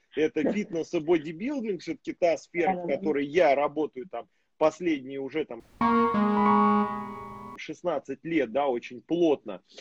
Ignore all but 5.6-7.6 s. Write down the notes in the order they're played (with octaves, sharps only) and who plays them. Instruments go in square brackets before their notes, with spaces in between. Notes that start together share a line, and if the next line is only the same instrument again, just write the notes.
[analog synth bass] A#3 [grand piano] A#5 C#6
[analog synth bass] G#3
[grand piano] B5
A#5 C#6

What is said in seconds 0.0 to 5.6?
это фитнес и бодибилдинг, все-таки та сфера, в которой я работаю там последние уже там